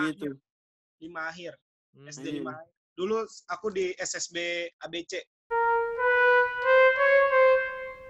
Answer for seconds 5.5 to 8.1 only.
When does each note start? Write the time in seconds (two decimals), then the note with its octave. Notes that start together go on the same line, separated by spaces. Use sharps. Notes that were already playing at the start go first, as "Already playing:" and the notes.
Already playing: A#4
5.99 B4
6.65 C5
6.98 C#5
7.31 C5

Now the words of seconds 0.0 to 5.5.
gitu. 5 akhir. Hmm. SD Iya. 5 akhir. Dulu aku di SSB ABC.